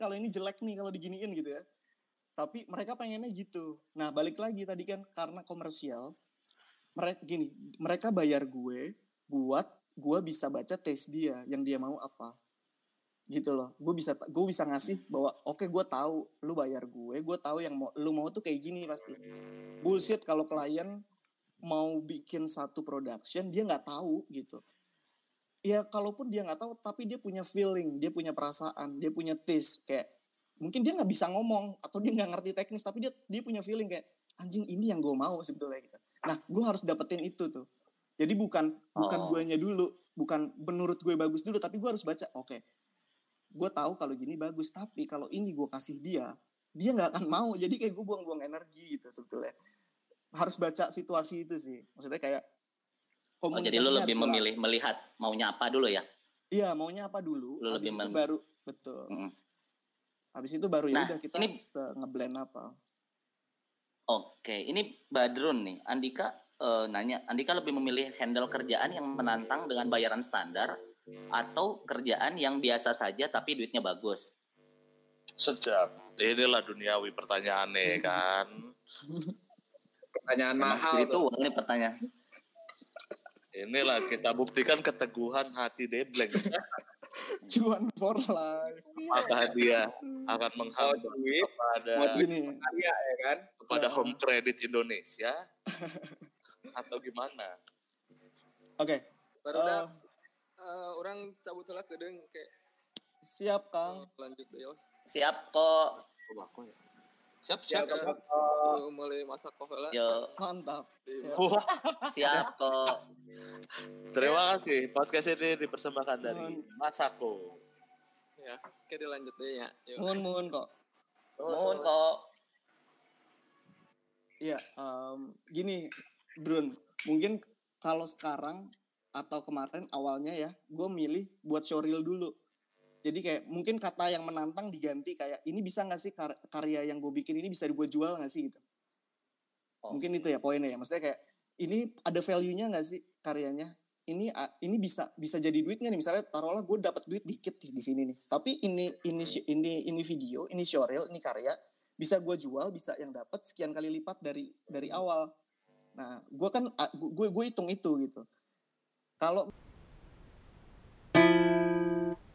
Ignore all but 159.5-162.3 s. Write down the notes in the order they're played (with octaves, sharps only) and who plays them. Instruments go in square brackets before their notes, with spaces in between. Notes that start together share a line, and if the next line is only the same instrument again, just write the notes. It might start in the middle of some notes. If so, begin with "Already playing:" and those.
[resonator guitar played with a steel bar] F3 E4